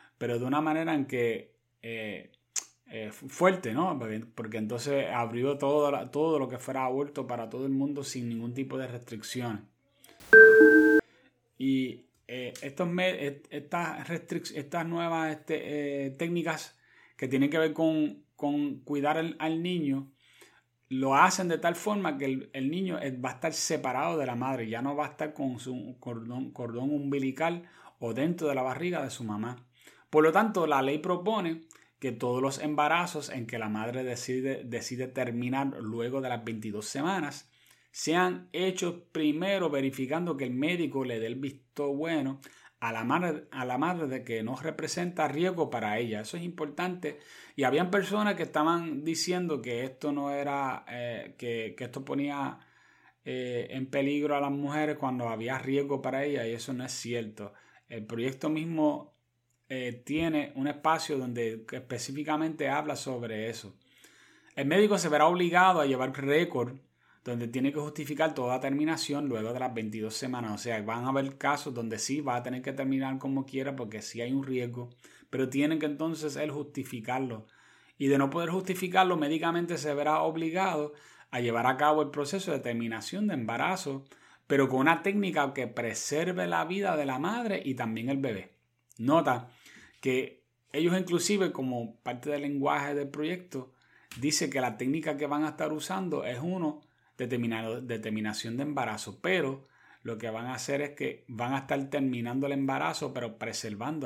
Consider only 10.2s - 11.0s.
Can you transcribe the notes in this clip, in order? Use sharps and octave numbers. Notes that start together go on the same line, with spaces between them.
A4 G6
D#4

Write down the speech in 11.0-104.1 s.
Y estos, estas, estas nuevas este, técnicas que tienen que ver con, cuidar al niño, lo hacen de tal forma que el, niño va a estar separado de la madre, ya no va a estar con su cordón umbilical o dentro de la barriga de su mamá. Por lo tanto, la ley propone que todos los embarazos en que la madre decide, decide terminar luego de las 22 semanas sean hechos primero verificando que el médico le dé el visto bueno a la madre, a la madre de que no representa riesgo para ella. Eso es importante. Y habían personas que estaban diciendo que esto no era, eh, que, esto ponía eh, en peligro a las mujeres cuando había riesgo para ellas y eso no es cierto. El proyecto mismo eh, tiene un espacio donde específicamente habla sobre eso. El médico se verá obligado a llevar récord donde tiene que justificar toda terminación luego de las 22 semanas. O sea, van a haber casos donde sí va a tener que terminar como quiera porque sí hay un riesgo, pero tiene que entonces él justificarlo. Y de no poder justificarlo, médicamente se verá obligado a llevar a cabo el proceso de terminación de embarazo, pero con una técnica que preserve la vida de la madre y también el bebé. Nota que ellos inclusive como parte del lenguaje del proyecto dice que la técnica que van a estar usando es uno determinación de embarazo, pero lo que van a hacer es que van a estar terminando el embarazo, pero preservando